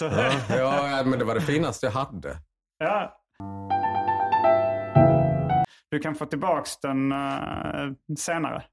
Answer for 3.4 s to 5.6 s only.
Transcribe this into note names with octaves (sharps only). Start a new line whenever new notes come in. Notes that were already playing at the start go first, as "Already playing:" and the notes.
Already playing: G2
G5
A5
G5
A5
G5
A5
E5 G5
F#1 E2 C#3 E3 E5 G5
F#5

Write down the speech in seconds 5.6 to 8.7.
Du kan få tillbaks den eh, senare.